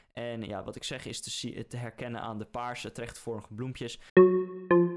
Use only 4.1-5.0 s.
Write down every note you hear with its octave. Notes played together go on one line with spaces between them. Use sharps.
F#3
F3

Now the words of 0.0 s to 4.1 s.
En ja, wat ik zeg is te, te herkennen aan de paarse, terechtvormige bloempjes.